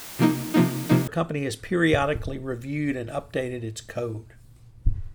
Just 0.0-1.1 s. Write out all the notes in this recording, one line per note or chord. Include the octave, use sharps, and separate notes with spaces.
C3 F3 A#3 D#4
C3 F3 A#3 D#4
C3 F3 A#3 D#4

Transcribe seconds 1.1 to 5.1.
company has periodically reviewed and updated its code.